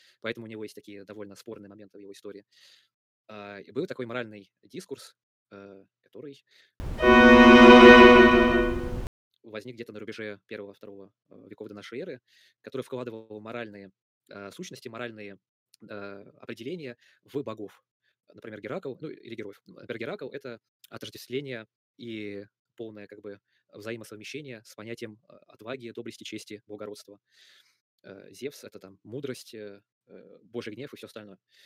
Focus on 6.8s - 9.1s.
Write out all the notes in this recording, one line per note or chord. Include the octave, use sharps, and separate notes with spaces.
A#3 B3 F4 F#4 B4 D#5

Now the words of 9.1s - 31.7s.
возник где-то на рубеже первого-второго веков до нашей эры, который вкладывал моральные сущности, моральные определения в богов например, Геракл, ну или героев. Например, Геракл— это отождествление и полное как бы взаимосовмещение с понятием отваги, доблести, чести, благородства. Э, Зевс— это там мудрость, э, э, божий гнев и все остальное.